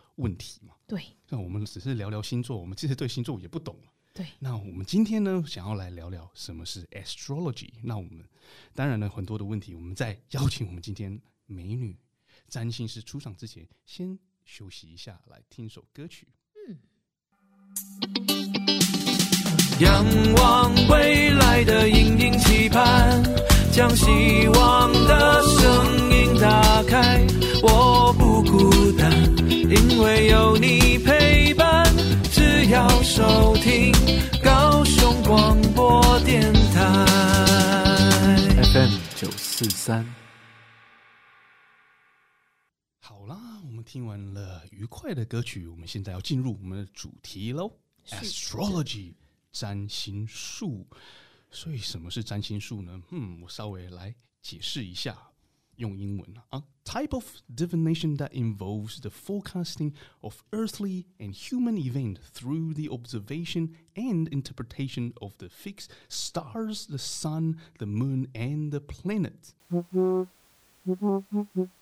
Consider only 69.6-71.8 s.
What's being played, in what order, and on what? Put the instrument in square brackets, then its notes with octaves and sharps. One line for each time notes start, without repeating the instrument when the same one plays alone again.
[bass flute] F3
F#3
F#3
G#3
G3
G#3
F#3